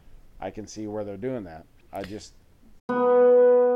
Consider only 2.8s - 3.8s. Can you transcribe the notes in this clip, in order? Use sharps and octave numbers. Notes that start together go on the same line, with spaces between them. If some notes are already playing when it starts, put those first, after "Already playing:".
B3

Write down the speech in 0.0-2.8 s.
I can see where they're doing that. I just